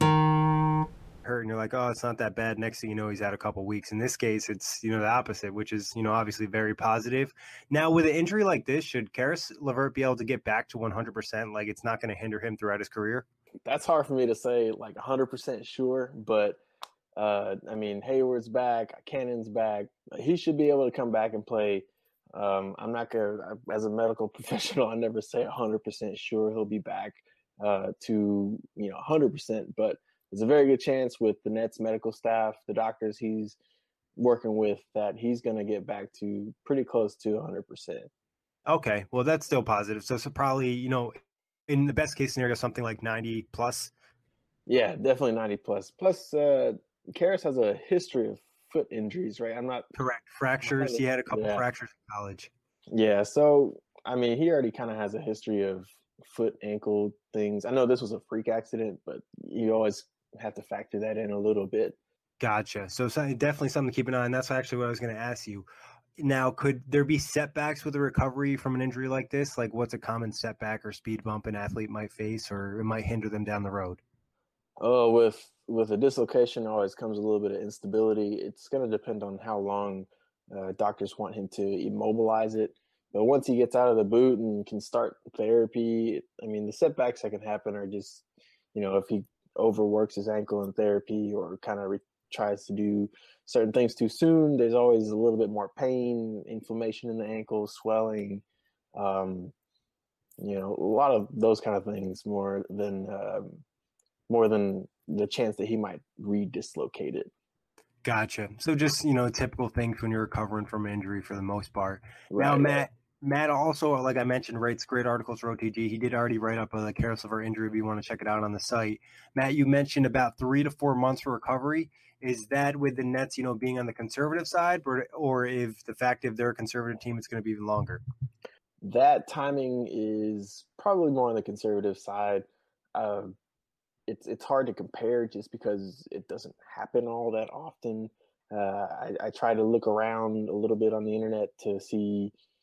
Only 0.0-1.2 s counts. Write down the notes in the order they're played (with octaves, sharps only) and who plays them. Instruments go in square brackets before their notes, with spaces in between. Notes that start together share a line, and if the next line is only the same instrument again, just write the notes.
[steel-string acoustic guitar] D#3